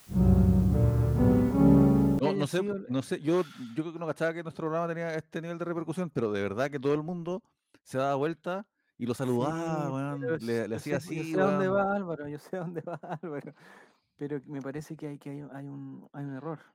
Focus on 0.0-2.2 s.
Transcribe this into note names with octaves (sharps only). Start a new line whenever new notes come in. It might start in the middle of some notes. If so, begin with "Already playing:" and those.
G1 C2 F#2 A2 F3 F#3
D2 A#2 D3
A1 G#2 C3 F#3 B3
C#2 C#3 F3 G3 A3 C#4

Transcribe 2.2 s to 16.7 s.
que No, haya no sé, sido- no sé, yo, yo creo que no cachaba que nuestro programa tenía este nivel de repercusión, pero de verdad que todo el mundo se daba vuelta y lo saludaba, Sí, le, le yo hacía sé- Yo así, sé dónde va Álvaro, yo sé dónde va Álvaro. Pero me parece que hay, que hay, hay un, hay un error.